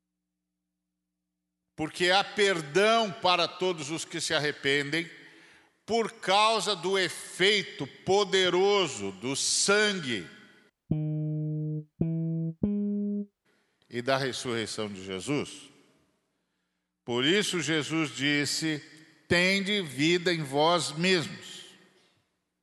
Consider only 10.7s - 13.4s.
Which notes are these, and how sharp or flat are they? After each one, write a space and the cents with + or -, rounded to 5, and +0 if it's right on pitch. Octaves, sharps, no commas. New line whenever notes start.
D#3 -25
E3 -15
G#3 -25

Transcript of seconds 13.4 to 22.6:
e da ressurreição de Jesus. Por isso, Jesus disse: Tende vida em vós mesmos.